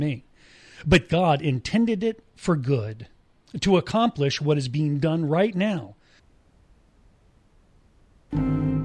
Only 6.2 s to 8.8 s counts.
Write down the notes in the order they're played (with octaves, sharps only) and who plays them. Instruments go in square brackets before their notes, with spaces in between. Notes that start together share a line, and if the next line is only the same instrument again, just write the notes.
[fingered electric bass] G1 D#3 D4 [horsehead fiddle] C4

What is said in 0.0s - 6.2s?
me, but God intended it for good, to accomplish what is being done right now